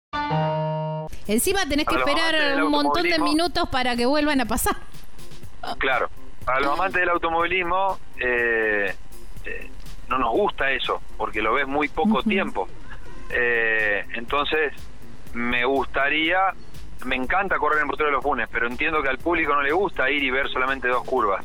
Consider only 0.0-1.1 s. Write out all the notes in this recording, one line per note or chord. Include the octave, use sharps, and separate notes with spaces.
D4 A5 D6
D#3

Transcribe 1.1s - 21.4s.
Encima tenés que esperar del un montón de minutos para que vuelvan a pasar. Claro, para los amantes del automovilismo eh, eh, no nos gusta eso, porque lo ves muy poco tiempo. Eh, entonces, me gustaría, me encanta correr en Potrero de los Funes, pero entiendo que al público no le gusta ir y ver solamente dos curvas.